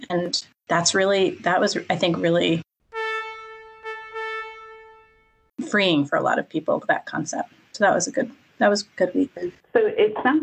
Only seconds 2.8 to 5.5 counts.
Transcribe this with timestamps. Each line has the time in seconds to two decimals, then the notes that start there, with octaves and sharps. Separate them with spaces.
2.95 A4
3.84 A4
4.14 A4